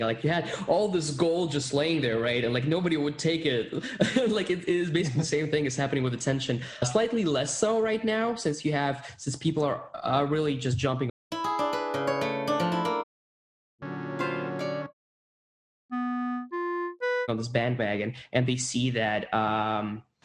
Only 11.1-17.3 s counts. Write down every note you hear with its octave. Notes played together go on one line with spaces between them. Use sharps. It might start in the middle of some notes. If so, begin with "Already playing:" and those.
E4
G#4
D4
B4
C#3
C#5
A3
D4
F3
E4
A#3
A#2 D3 F#3 C#4
B3 F4 C5
C#5 D5
B3
F4
B4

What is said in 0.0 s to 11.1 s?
Like you had all this gold just laying there, right? And like nobody would take it. like it is basically the same thing is happening with attention. Slightly less so right now, since you have since people are are really just jumping